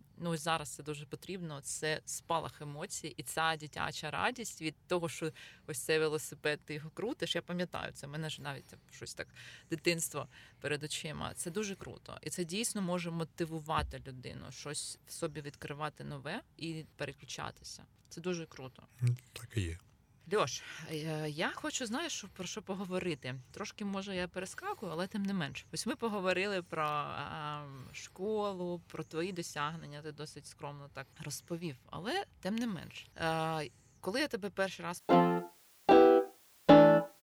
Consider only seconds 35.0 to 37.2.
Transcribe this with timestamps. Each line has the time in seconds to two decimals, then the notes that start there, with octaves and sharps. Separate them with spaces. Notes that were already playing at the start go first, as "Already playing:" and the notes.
35.09 F3 C4 F4 A4
35.89 B3 E4 G4
36.69 E3 A3 D4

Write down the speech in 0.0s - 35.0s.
Ну зараз це дуже потрібно. Це спалах емоцій, і ця дитяча радість від того, що ось цей велосипед ти його крутиш. Я пам'ятаю це. в Мене ж навіть щось так дитинство перед очима. Це дуже круто, і це дійсно може мотивувати людину, щось в собі відкривати нове і переключатися. Це дуже круто. Ну, Так і є. Льош, е, я хочу, знаєш, про що поговорити. Трошки, може, я перескакую, але тим не менш. Ось ми поговорили про е, школу, про твої досягнення. Ти досить скромно так розповів. Але тим не менш. Е, коли я тебе перший раз